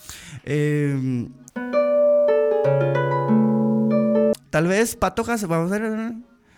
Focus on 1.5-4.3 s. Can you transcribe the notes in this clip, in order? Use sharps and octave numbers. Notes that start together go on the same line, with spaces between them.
B3
D5
A4
G#4
C#3
F4
B4
B5
A3
D5
A4